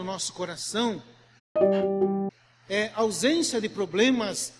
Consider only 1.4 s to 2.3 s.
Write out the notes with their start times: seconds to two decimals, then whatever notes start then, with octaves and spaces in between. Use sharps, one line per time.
1.56 D#5
1.61 G3 D5
1.81 G3
2.01 G3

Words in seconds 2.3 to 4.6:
É ausência de problemas